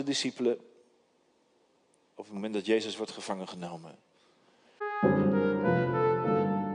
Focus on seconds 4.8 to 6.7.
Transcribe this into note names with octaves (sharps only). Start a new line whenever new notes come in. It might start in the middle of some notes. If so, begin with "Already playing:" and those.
Already playing: G#4
F#2 D3 G3 C4
A#4
F2 C3 F3 A#3 B4
A4
G2 D3 F#3 A#3 D#4 A4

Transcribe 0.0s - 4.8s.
discipelen op het moment dat Jezus wordt gevangen genomen.